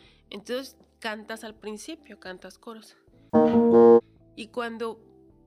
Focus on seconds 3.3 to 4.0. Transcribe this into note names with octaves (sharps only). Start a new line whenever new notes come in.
D#3 A#3
A#3
A#2 A#3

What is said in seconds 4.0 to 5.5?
Y cuando